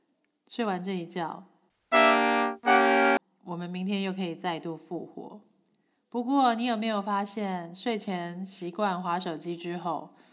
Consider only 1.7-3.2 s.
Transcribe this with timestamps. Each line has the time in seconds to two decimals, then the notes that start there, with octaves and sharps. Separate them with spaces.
1.93 A#3 D4 G4 E5
2.66 A#3 C#4 G4 F#5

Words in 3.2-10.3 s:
我们明天又可以再度复活。不过，你有没有发现，睡前习惯划手机之后，